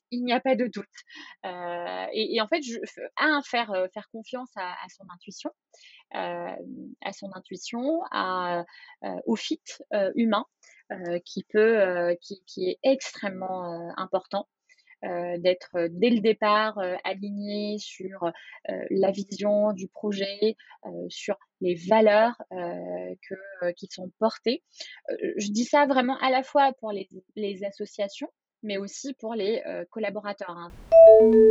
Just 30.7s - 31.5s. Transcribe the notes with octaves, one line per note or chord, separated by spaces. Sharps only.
E5
A4
A#3
A4